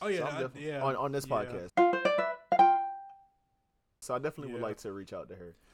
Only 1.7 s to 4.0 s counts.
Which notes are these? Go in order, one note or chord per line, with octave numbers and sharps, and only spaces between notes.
F4 F5
C5
D5
B4 E5
F5
F4 G5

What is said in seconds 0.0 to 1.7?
Oh, yeah, So I'm I- definitely- yeah, on on this yeah, podcast.